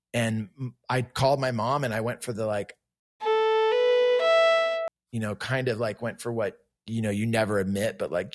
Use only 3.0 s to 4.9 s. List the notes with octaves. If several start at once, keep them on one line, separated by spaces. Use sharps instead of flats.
A4
B4
E5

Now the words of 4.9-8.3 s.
you know, kind of like went for what, you know, you never admit, but like,